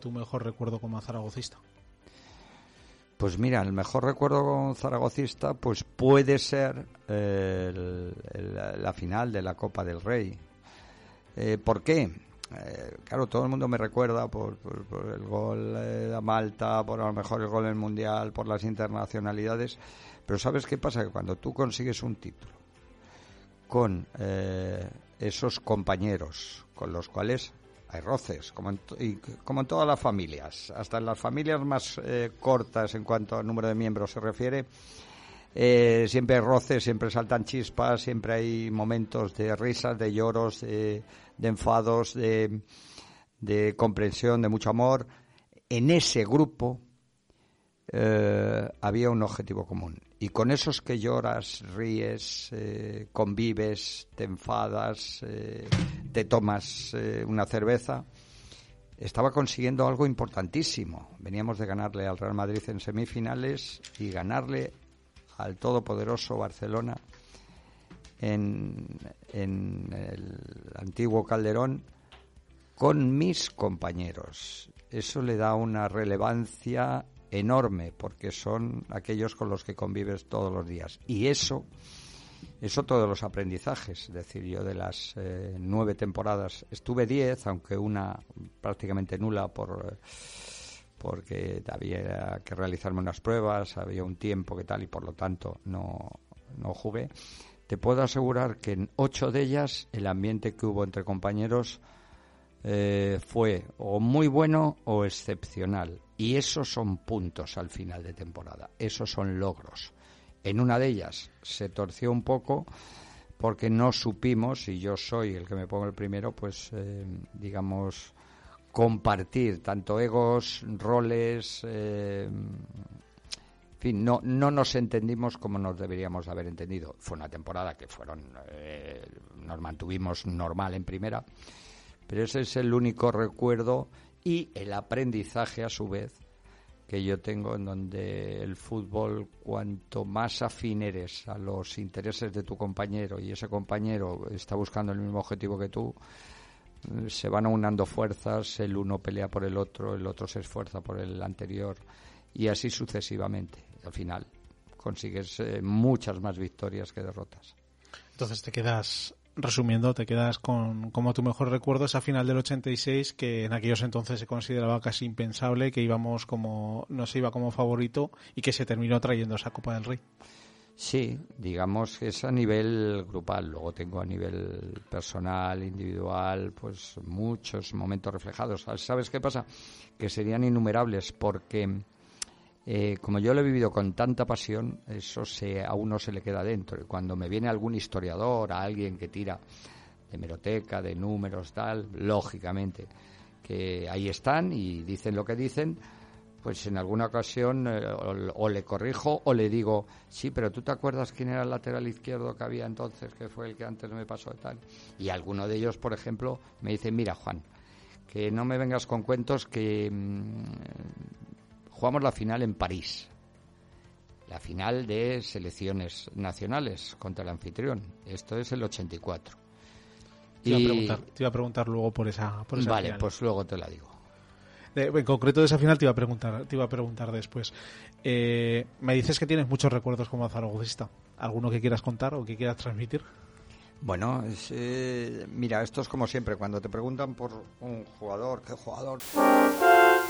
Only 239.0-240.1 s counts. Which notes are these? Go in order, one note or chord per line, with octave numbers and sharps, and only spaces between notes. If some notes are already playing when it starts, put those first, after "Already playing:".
G#3 C4 D4 G4 A#4 C#5
F4 F#4 A4 C5 F5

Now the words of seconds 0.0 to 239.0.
tu mejor recuerdo como zaragocista? Pues mira, el mejor recuerdo como zaragocista pues puede ser eh, la final de la Copa del Rey. Eh, ¿Por qué? Eh, claro, todo el mundo me recuerda por, el gol de Malta, por a lo mejor el gol en el Mundial, por las internacionalidades, pero ¿sabes qué pasa? Que cuando tú consigues un título con esos compañeros con los cuales hay roces, como en, como en todas las familias, hasta en las familias más eh, cortas en cuanto al número de miembros se refiere, eh, siempre hay roces, siempre saltan chispas, siempre hay momentos de risas, de lloros, de, enfados, de, de comprensión, de mucho amor. En ese grupo eh, había un objetivo común. Y con esos que lloras, ríes, eh, convives, te enfadas, eh, te tomas una cerveza, estaba consiguiendo algo importantísimo. Veníamos de ganarle al Real Madrid en semifinales y ganarle al todopoderoso Barcelona en, en el antiguo Calderón con mis compañeros. Eso le da una relevancia enorme porque son aquellos con los que convives todos los días. Y eso, eso todos los aprendizajes. Es decir, yo de las eh, nueve temporadas estuve diez, aunque una prácticamente nula por porque había que realizarme unas pruebas, había un tiempo que tal y por lo tanto no, no jugué. Te puedo asegurar que en ocho de ellas el ambiente que hubo entre compañeros eh, fue o muy bueno o excepcional. Y esos son puntos al final de temporada, esos son logros. En una de ellas se torció un poco porque no supimos, y yo soy el que me pongo el primero, pues eh, digamos, compartir tanto egos, roles, eh, en fin, no, no nos entendimos como nos deberíamos haber entendido. Fue una temporada que fueron, eh, nos mantuvimos normal en primera, pero ese es el único recuerdo y el aprendizaje a su vez que yo tengo en donde el fútbol cuanto más afín eres a los intereses de tu compañero y ese compañero está buscando el mismo objetivo que tú se van aunando fuerzas, el uno pelea por el otro, el otro se esfuerza por el anterior y así sucesivamente. Al final consigues eh, muchas más victorias que derrotas. Entonces te quedas resumiendo, te quedas con como tu mejor recuerdo esa final del 86 que en aquellos entonces se consideraba casi impensable, que íbamos como, no se iba como favorito y que se terminó trayendo esa Copa del Rey. Sí, digamos que es a nivel grupal. Luego tengo a nivel personal, individual, pues muchos momentos reflejados. ¿Sabes qué pasa? Que serían innumerables porque eh, como yo lo he vivido con tanta pasión, eso se, a uno se le queda dentro. Y cuando me viene algún historiador, a alguien que tira de meroteca, de números, tal, lógicamente que ahí están y dicen lo que dicen, pues en alguna ocasión eh, o, le corrijo o le digo, sí, pero tú te acuerdas quién era el lateral izquierdo que había entonces, que fue el que antes me pasó tal. Y alguno de ellos, por ejemplo, me dice, mira Juan, que no me vengas con cuentos que mm, jugamos la final en París. La final de selecciones nacionales contra el anfitrión. Esto es el 84. Te, iba, a preguntar, te iba a preguntar luego por esa, por esa Vale, pues luego te la digo. en concreto de esa final te iba a preguntar, te iba a preguntar después. Eh, me dices que tienes muchos recuerdos como zaragozista. ¿Alguno que quieras contar o que quieras transmitir? Bueno, eh, mira, esto es como siempre, cuando te preguntan por un jugador, ¿qué jugador